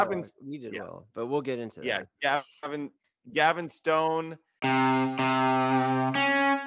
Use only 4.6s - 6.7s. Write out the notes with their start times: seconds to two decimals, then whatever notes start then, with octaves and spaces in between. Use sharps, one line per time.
4.64 C3
5.19 C3
6.15 C#4